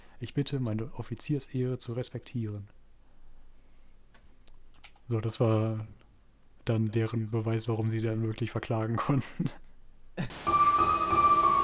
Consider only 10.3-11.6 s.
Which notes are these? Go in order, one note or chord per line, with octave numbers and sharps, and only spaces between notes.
D6
D#6
D6
C#6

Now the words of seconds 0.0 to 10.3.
Ich bitte, meine Offiziersehre zu respektieren. So, das war dann deren Beweis, warum sie dann wirklich verklagen konnten.